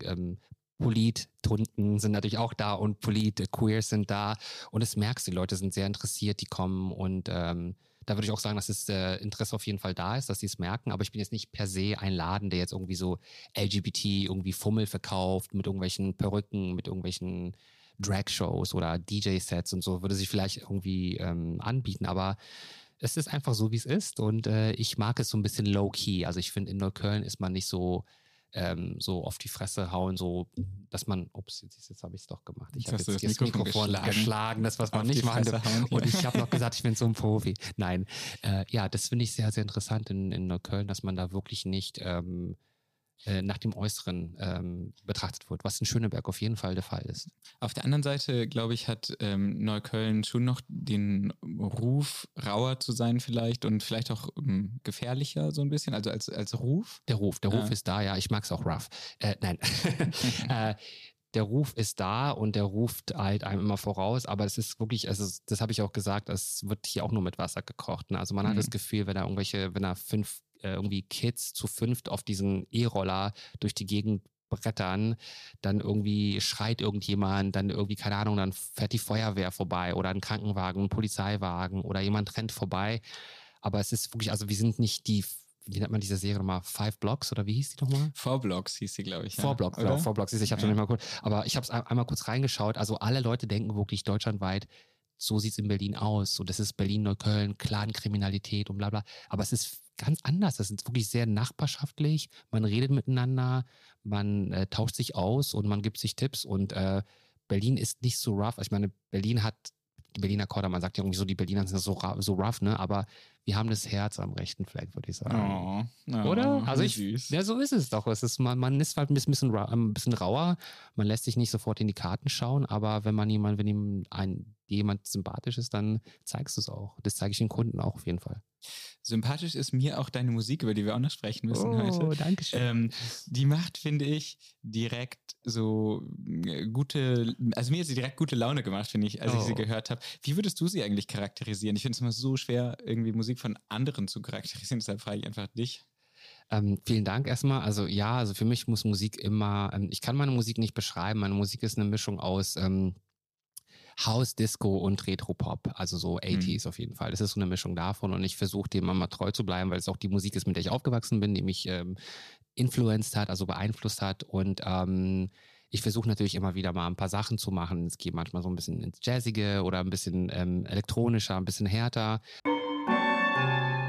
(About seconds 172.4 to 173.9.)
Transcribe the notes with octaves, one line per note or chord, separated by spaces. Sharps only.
D4 B4 A#5 C6
F#3 A#3 C4 D5 A5 C#6
C3 G#5